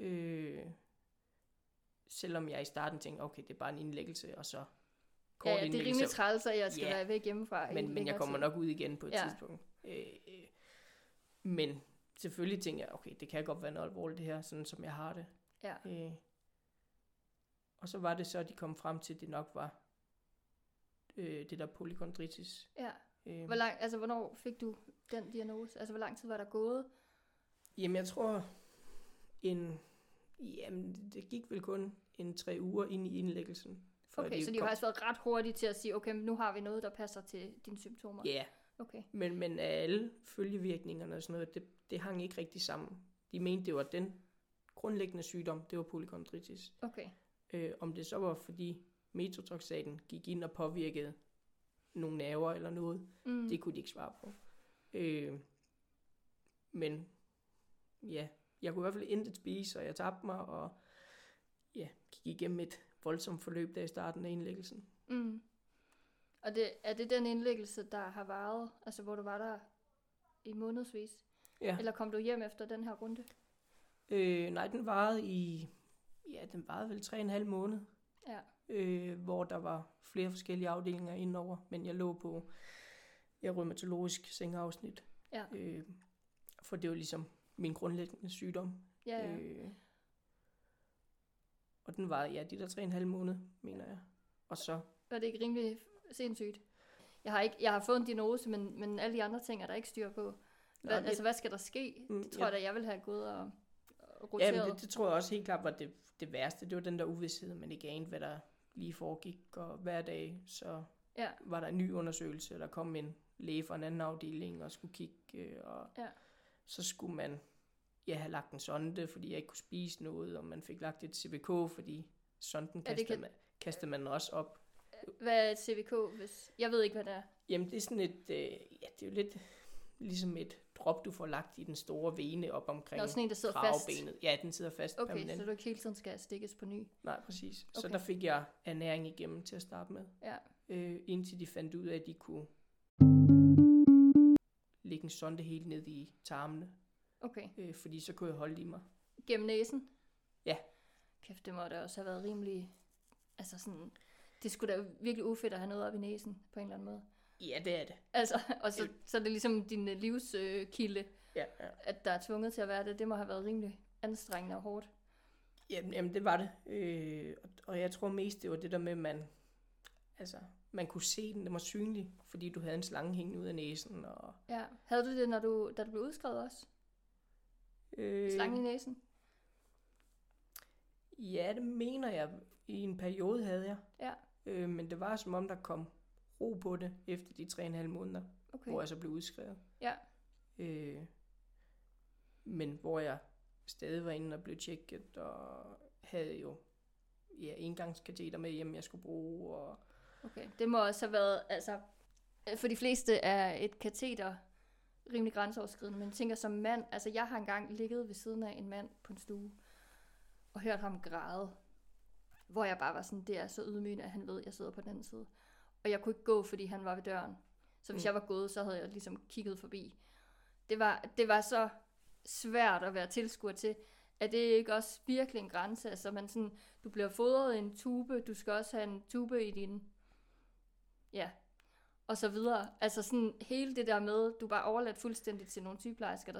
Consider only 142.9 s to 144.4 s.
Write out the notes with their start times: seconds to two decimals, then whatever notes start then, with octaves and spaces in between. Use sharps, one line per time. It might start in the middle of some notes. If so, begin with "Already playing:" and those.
143.00 G2 D3 C4
143.29 C#4
143.58 D4
143.87 C#4
144.15 D4